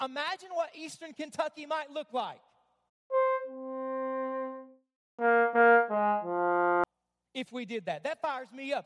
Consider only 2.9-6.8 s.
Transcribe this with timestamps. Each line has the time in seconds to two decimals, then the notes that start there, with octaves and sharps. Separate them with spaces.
3.12 C5
3.47 C4
5.19 A#3
5.54 A#3
5.90 G#3
6.23 F3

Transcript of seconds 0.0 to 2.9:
Imagine what Eastern Kentucky might look like